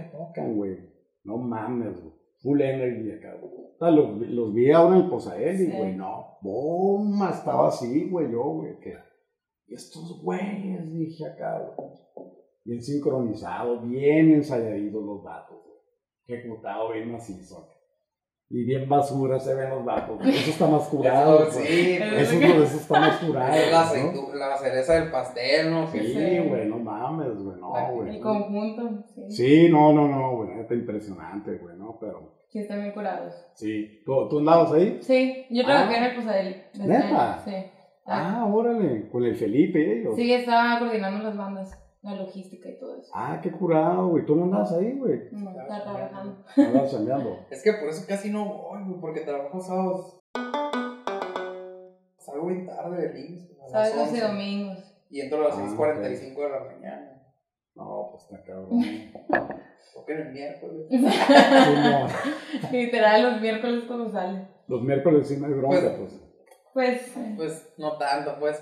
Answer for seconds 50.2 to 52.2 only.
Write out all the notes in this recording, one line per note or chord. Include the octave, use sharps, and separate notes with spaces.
B3
D4
B3
G3
F#3
F#3